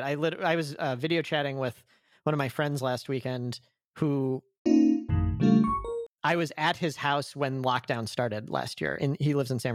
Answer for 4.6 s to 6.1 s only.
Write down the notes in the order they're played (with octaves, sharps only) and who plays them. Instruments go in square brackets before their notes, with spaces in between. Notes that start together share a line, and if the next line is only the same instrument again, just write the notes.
[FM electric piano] A#3 C#4 D#4 F4
G#1 F2 A2 D#3
C#3 F3 G3 A3 D4 F4
G1 C#6
A#4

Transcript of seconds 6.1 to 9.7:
I was at his house when lockdown started last year, and he lives in San